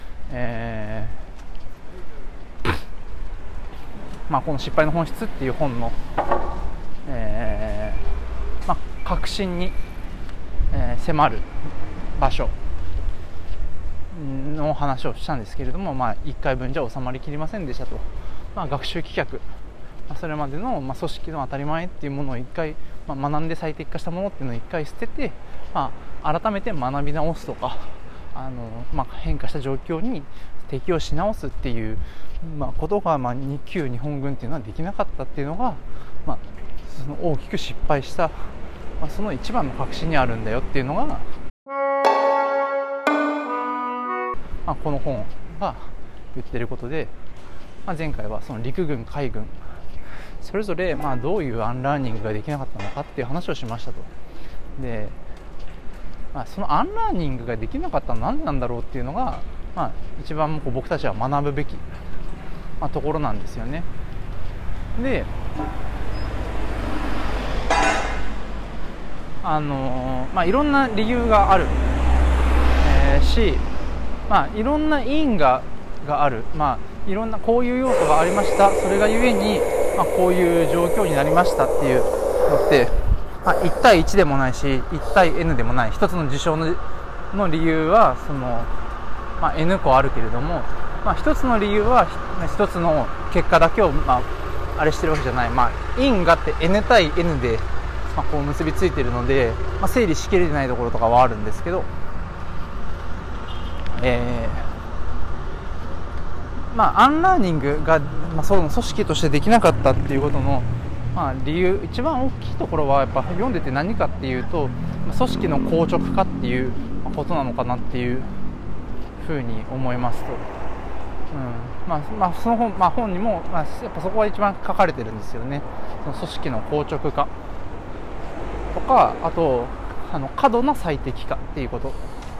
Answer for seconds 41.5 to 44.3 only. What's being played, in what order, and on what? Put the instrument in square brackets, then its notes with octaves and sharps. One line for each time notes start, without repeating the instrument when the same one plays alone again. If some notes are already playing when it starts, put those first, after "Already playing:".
[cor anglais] C#4
[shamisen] C#5 A5
D4
[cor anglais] B3
F#4